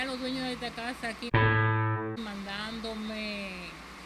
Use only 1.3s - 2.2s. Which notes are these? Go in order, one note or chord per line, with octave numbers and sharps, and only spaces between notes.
A2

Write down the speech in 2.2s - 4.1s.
mandándome